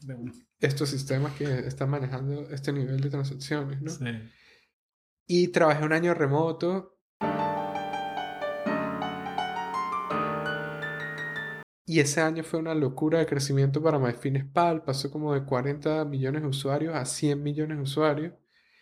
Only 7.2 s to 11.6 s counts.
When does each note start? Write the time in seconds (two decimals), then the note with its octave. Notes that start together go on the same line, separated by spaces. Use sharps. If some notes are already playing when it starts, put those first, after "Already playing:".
7.21 G2 D#3 A3 D4 A5
7.39 A5
7.57 G5
7.75 G5
7.93 G5
8.17 F#5
8.41 D5
8.66 F#2 D3 A3 D#5
9.02 F#5
9.26 G5
9.38 F#5
9.56 A#5
9.74 C6
9.92 D6
10.10 D#2 D#3 A3 D4 D#6
10.46 F#6
10.82 A6
11.00 A#6
11.18 A#6
11.36 A6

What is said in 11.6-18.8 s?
y ese año fue una locura de crecimiento para MyFinespal. Pasó como de 40 millones de usuarios a 100 millones de usuarios.